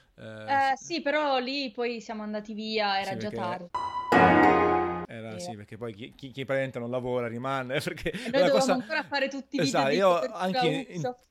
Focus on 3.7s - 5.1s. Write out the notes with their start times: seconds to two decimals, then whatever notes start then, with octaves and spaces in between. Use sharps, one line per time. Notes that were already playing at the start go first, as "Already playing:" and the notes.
3.75 B5
4.12 F2 F3 A#3 B3 C#4 F#5 G#5
4.28 D#4
4.43 F4 G#4